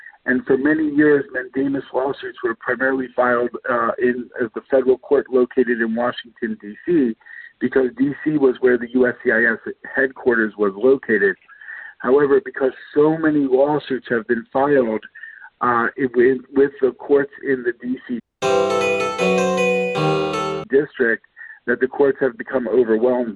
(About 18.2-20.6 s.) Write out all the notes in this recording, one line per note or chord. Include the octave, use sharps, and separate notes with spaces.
G2 E3 G3 C5
A4
B4
A4
F#2 F#3 B4
C5
B4
D#2 D#3 G3
A4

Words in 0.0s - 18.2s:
And for many years, mandamus lawsuits were primarily filed uh, in the federal court located in Washington, D.C., because D.C. was where the USCIS headquarters was located. However, because so many lawsuits have been filed uh, with, with the courts in the D.C.